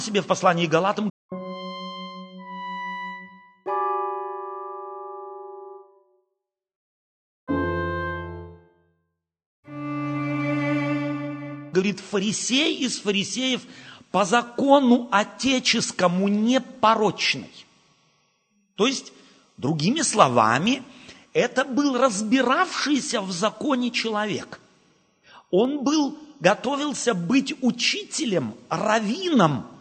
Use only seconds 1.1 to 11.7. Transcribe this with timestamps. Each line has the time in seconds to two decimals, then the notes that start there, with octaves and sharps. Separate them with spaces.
1.32 F#3 C6
2.40 B5
3.66 F#4 G4 D5 G#5 B5 D6
7.48 F2 E3 F3 C5
9.68 C#3 D4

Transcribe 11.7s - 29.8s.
говорит, фарисей из фарисеев по закону отеческому непорочный. То есть, другими словами, это был разбиравшийся в законе человек. Он был, готовился быть учителем, раввином